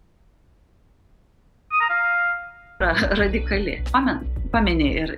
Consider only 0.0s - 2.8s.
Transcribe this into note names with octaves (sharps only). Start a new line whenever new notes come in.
D#6
A#5
F5